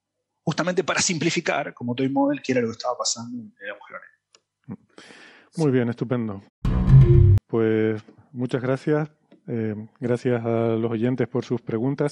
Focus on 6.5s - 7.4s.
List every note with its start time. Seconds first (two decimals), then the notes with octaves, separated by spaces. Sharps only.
6.65 B1
6.87 C3 A#3
7.01 A#2
7.14 G2